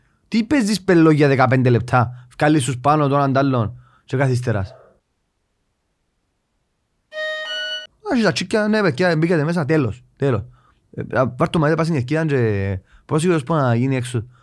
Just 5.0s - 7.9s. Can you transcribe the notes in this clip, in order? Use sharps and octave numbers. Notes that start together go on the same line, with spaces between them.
D#5
F#6